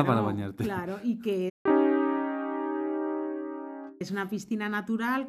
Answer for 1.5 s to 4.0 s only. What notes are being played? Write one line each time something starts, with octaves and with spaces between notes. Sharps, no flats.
C#4 D#4 G4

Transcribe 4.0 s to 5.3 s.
es una piscina natural